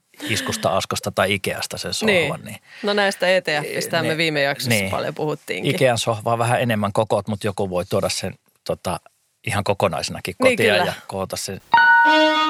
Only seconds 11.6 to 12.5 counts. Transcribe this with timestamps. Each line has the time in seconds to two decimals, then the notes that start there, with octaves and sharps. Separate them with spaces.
11.74 A#5 F#6
12.08 D#4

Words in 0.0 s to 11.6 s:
iskusta, askosta tai Ikeasta sen sohvan. Niin. niin. No näistä ETFistä niin, me viime jaksossa niin. paljon puhuttiinkin. Ikean sohva on vähän enemmän kokot, mutta joku voi tuoda sen tota, ihan kokonaisenakin niin, kotia niin, ja koota sen.